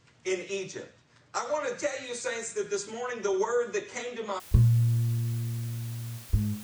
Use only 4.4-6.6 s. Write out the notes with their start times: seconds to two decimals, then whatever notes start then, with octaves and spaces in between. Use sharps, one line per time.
4.54 A#2
6.33 G#2